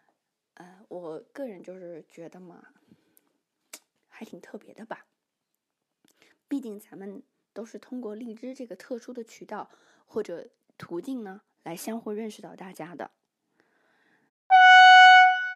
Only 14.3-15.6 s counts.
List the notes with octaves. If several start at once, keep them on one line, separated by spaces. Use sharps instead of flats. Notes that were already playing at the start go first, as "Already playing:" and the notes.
F#5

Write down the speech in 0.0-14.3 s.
呃，我个人就是觉得嘛，还挺特别的吧。毕竟咱们都是通过荔枝这个特殊的渠道或者途径呢，来相互认识到大家的。